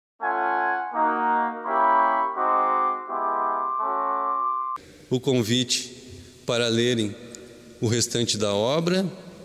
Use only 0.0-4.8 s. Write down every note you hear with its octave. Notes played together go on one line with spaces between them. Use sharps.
A3 C#4 F4 F#5 G#5
A#3 D#4 F#4
A#3 C#4 E4 G4 B5 C#6
G#3 C4 D#4 F#4 C6 D6
G#3 B3 E4 G4 C6 D6
A3 C#4 F#4